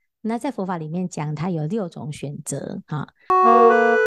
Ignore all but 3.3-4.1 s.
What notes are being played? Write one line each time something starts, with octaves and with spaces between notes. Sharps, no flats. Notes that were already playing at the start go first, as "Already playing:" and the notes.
Already playing: F#4
A#3
B4
A#4
A4 B4